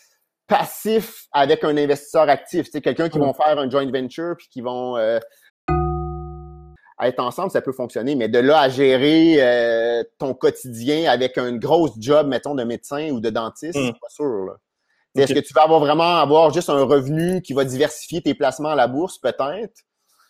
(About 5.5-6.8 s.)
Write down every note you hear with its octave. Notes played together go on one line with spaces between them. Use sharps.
C#2 D#3 F4 F#5 D#6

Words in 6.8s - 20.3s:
être ensemble, ça peut fonctionner. Mais de là à gérer euh, ton quotidien avec un grosse job, mettons, de médecin ou de dentiste, mm. c'est pas sûr. Là. Est-ce que tu vas avoir vraiment avoir juste un revenu qui va diversifier tes placements à la bourse, peut-être?